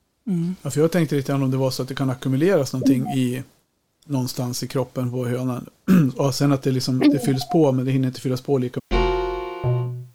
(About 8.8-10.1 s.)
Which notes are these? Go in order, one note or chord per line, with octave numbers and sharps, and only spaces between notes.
F1 F3 F#4 A#4
B2